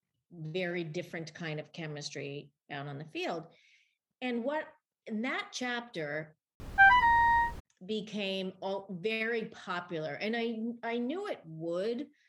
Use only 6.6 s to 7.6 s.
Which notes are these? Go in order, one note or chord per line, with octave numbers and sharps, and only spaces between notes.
G5
B5
A#5